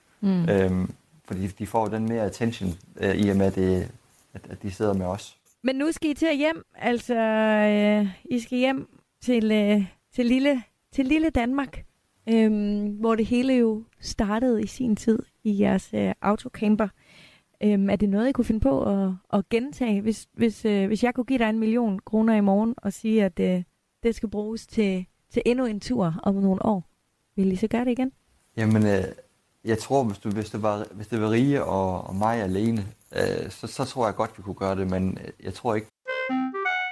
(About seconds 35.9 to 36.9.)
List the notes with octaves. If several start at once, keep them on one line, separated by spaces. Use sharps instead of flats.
C5
C4
G4
F#5